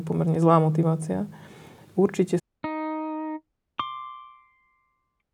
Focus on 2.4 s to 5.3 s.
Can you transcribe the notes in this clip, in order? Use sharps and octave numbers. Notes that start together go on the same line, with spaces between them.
D#4
C6 D6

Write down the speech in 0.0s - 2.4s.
pomerne zlá motivácia. Určite